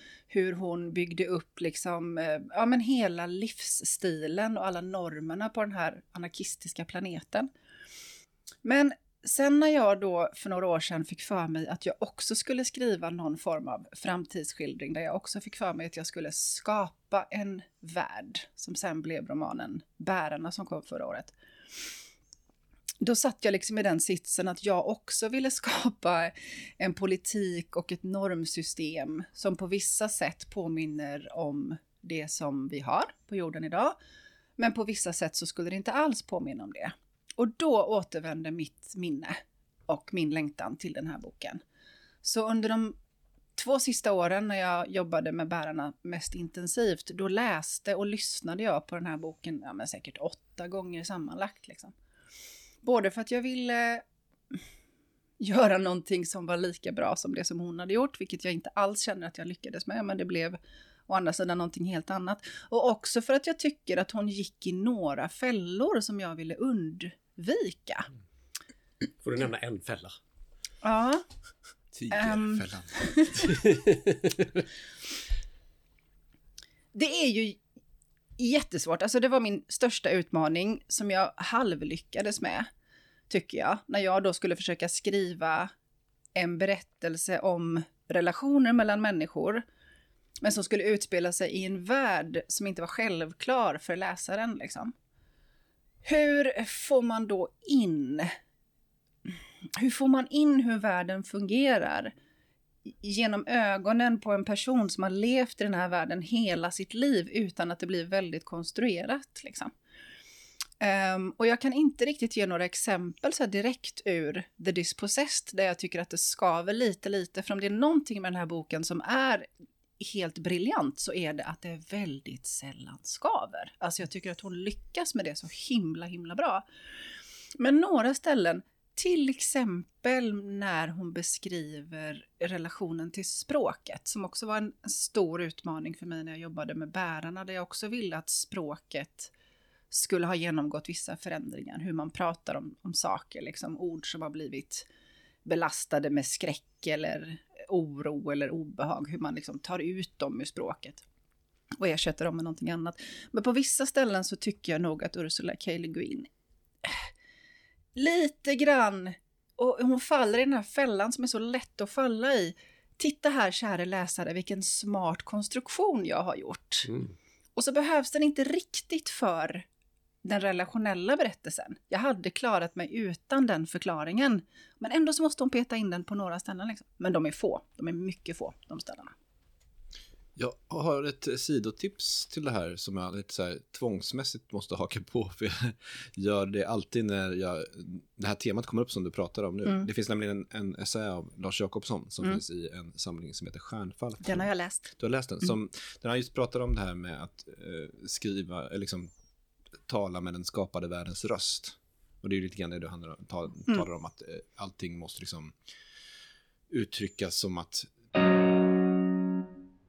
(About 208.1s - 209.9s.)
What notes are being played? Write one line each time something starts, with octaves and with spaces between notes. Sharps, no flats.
F#3 C#4 F#4 C#5 D#5